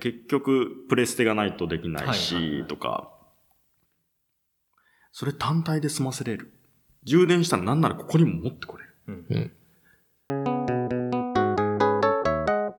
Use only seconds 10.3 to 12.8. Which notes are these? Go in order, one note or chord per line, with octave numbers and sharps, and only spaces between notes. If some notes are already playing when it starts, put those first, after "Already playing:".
Already playing: C#3 G#4
B3
B2
B2
B3
G#2 F#4
G#2 G#4
C#4 G#4 B4
C#4 A4 C#5
D#2 C#5 E5
G#3 D#5 F#5